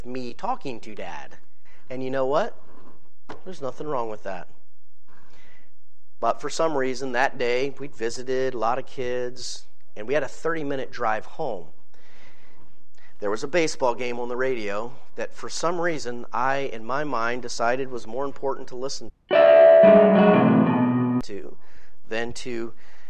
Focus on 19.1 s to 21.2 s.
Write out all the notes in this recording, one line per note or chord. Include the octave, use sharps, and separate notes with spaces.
F#4 D5 E5
G3 G#3 D4 D#4
F#3 G#3 F#4
A2 C3 E3
B2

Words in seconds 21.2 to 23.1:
to than to